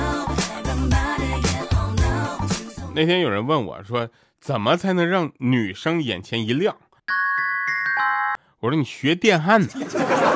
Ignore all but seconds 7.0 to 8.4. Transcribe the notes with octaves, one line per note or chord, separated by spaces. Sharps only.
C#6 F#6 G#6 A#6
A6 B6
A#6 C7
G6
G#5 C6 E6 G6 G#6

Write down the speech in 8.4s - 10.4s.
我说你学电焊呢。